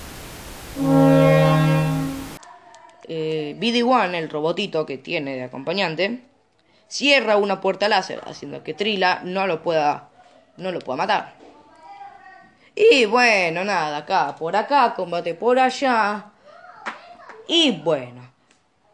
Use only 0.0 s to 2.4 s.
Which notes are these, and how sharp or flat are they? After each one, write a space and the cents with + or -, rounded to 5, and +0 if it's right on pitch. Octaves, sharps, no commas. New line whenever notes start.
D#3 +0 C#4 -45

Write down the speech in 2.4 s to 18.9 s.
eh, BD-1, el robotito que tiene de acompañante, cierra una puerta láser, haciendo que Trila no lo pueda, no lo pueda matar. Y bueno, nada, acá, por acá, combate por allá. Y bueno,